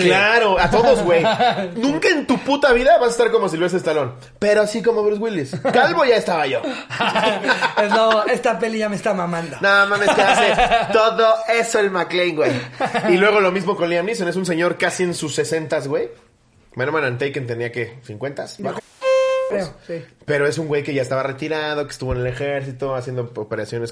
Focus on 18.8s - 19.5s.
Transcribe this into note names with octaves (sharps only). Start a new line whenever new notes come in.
C5